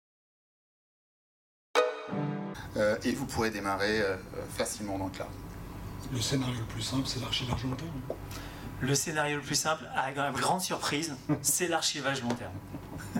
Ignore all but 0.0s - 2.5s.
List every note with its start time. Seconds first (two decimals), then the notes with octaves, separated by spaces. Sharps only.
1.75 A4 B4 D#5
2.08 D3 E3 G3